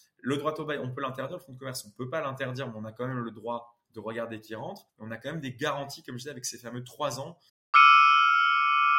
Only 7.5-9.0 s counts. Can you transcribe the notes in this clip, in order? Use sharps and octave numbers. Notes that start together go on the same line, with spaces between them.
D6 E6 F6 C#7 D#7